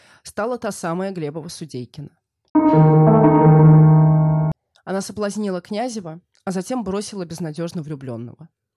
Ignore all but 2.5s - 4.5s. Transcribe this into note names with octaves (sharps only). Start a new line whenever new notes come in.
D#4
D#3
D#3
A3
D#4
D#3
D#3